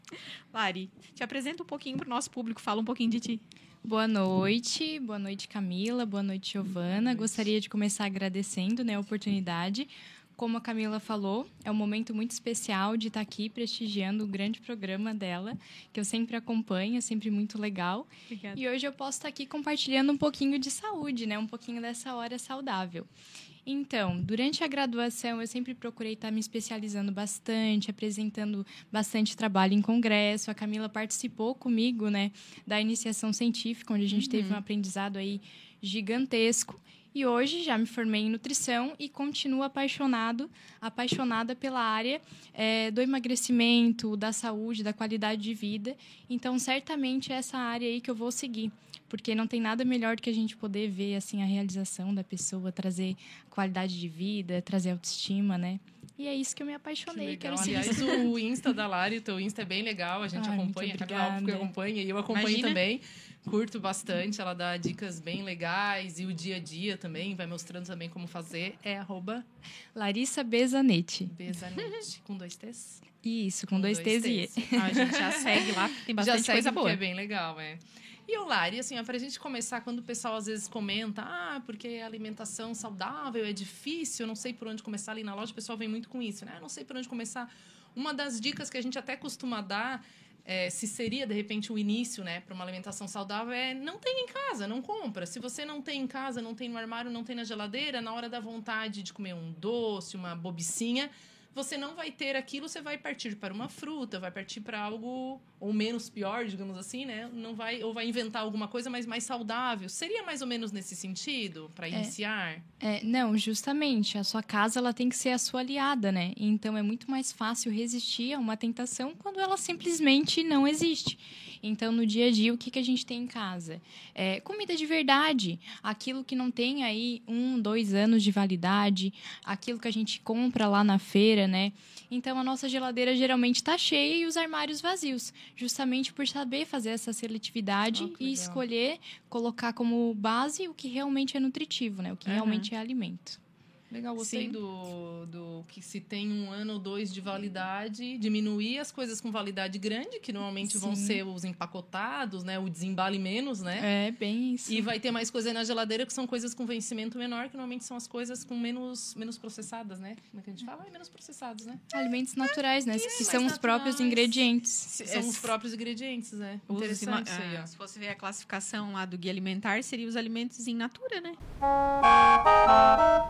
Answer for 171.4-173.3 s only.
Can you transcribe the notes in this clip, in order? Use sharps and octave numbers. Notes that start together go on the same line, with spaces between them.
C#4
A#3 G5 G#5 C#6
G#4 D#5 G5 A#5
A3 C4 E6
D#4 E5